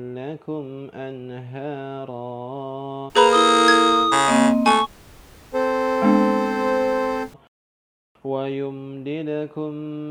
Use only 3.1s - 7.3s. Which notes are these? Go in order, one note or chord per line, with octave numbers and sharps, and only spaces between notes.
A#3 G#4 B4 A#5 B5
E4 A4 D#6
G#6
C#3
A#3 C4 D#5
A3 G#5 C#6
C4 A4 C5
G#3 B3 D4